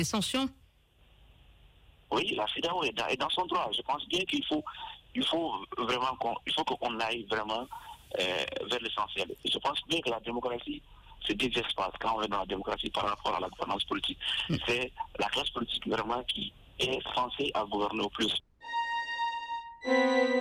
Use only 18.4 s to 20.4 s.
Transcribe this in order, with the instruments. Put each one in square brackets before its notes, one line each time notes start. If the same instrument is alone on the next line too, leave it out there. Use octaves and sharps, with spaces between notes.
[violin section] A#5
B3 C4 B6